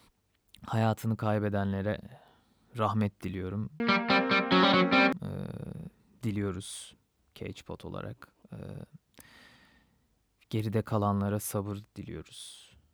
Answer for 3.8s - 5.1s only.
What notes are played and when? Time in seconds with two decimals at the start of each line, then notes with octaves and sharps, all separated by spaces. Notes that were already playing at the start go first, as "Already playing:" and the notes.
Already playing: A#3
3.89 G3
4.10 G3 C4
4.31 G3
4.51 F#3 C#4
4.63 G3
4.74 F#3
4.92 G3 C4